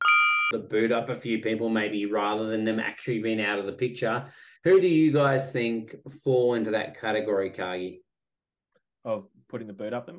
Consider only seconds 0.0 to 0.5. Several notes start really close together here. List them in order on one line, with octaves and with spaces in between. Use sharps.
F6 D#6 D7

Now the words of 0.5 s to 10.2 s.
the boot up a few people, maybe rather than them actually being out of the picture. Who do you guys think fall into that category, Cargie? of putting the boot up them.